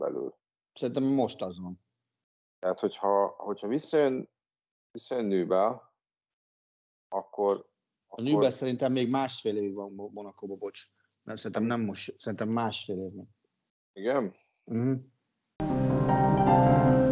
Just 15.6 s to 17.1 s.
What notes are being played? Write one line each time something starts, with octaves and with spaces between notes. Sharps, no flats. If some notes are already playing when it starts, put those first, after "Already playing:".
Already playing: D#3 G3 D#5 G5
C3
D2
G3 G5 A#5
D#3
G5
C3 F5 A5
D2
C4